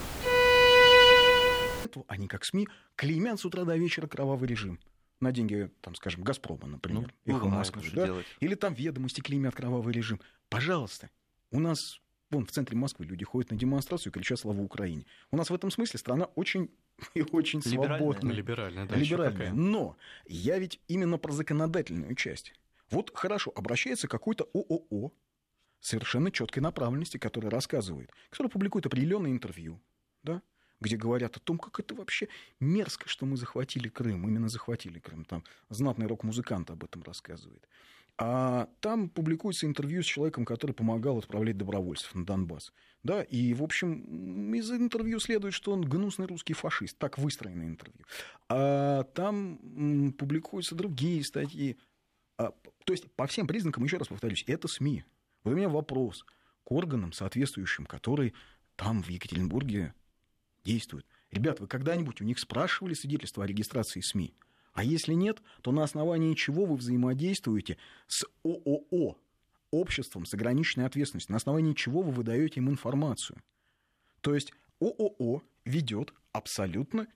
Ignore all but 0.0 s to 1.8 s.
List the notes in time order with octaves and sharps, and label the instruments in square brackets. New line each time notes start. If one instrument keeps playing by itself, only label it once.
[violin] B4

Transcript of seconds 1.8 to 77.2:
этого они, как СМИ, клеймят с утра до вечера кровавый режим. На деньги, там, скажем, Газпрома, например, Ну, эхо Москвы. да? делать? Или там ведомости клеймят кровавый режим. Пожалуйста, у нас Вон в центре Москвы люди ходят на демонстрацию и кричат «Слава Украине». У нас в этом смысле страна очень и очень Либеральная. свободная. Либеральная, да, Либеральная. Но я ведь именно про законодательную часть. Вот хорошо, обращается какой-то ООО совершенно четкой направленности, который рассказывает, который публикует определенное интервью, да, где говорят о том, как это вообще мерзко, что мы захватили Крым, именно захватили Крым. Там знатный рок-музыкант об этом рассказывает. А там публикуется интервью с человеком, который помогал отправлять добровольцев на Донбасс. Да, и, в общем, из интервью следует, что он гнусный русский фашист. Так выстроено интервью. А там публикуются другие статьи. А, то есть, по всем признакам, еще раз повторюсь, это СМИ. Вот у меня вопрос к органам соответствующим, которые там, в Екатеринбурге, действуют. Ребят, вы когда-нибудь у них спрашивали свидетельство о регистрации СМИ? А если нет, то на основании чего вы взаимодействуете с ООО, обществом с ограниченной ответственностью, на основании чего вы выдаете им информацию? То есть ООО ведет абсолютно